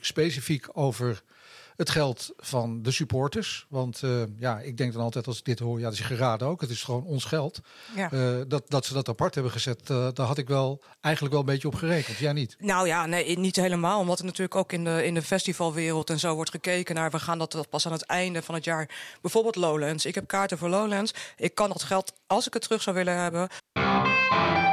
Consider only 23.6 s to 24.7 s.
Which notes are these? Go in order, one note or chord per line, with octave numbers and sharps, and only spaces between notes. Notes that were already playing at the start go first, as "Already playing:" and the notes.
C2
C5
F2 E3
G5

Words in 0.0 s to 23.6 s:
specifiek over het geld van de supporters. Want uh, ja, ik denk dan altijd als ik dit hoor, ja, dat is geraden ook. Het is gewoon ons geld. Ja. Uh, dat, dat ze dat apart hebben gezet, uh, daar had ik wel eigenlijk wel een beetje op gerekend. Ja, niet? Nou ja, nee, niet helemaal. Omdat er natuurlijk ook in de, in de festivalwereld en zo wordt gekeken naar, we gaan dat pas aan het einde van het jaar. Bijvoorbeeld Lowlands. Ik heb kaarten voor Lowlands. Ik kan dat geld, als ik het terug zou willen hebben,